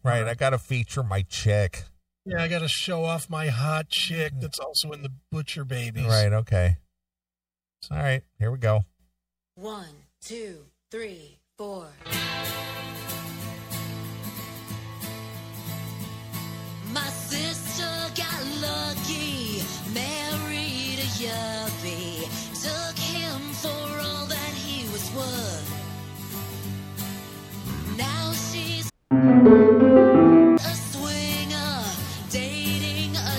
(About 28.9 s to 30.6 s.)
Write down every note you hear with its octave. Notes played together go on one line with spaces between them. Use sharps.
C3
B3
A3
A3
C4
G4
E3
E4